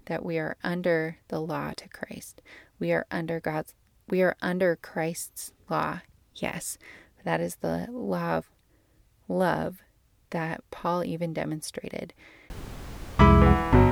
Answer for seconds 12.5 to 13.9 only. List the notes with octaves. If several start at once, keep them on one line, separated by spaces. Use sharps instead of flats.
C2 F2 G#3 E4 B5 D6
E3 F#5
G1 B2 F#3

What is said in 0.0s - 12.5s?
that we are under the law to Christ. We are under God's, we are under Christ's law. Yes, that is the of love that Paul even demonstrated